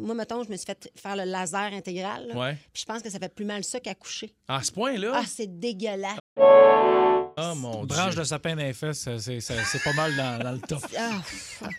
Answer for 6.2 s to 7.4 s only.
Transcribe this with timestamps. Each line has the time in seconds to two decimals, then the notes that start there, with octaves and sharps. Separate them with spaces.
6.38 E2 D3 A3 C#5
6.79 F#4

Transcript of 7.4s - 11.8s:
Oh mon Dieu. branche de sapin dans fesses, c'est- pas mal dans, dans le top. Ah,